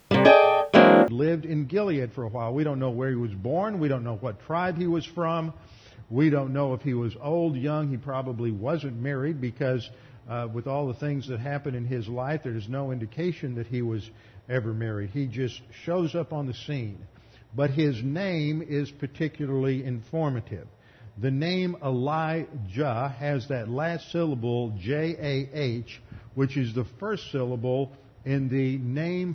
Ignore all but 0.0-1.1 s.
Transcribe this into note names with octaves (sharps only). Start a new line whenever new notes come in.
C3 G3
G#4 D5 D#5 G5 A5
E3 F#3 G#3 A#3 C4 D4